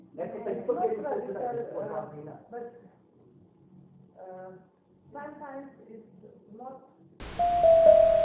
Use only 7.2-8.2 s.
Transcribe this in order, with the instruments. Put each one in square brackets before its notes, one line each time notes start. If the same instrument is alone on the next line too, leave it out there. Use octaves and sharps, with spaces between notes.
[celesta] F5
E5
D#5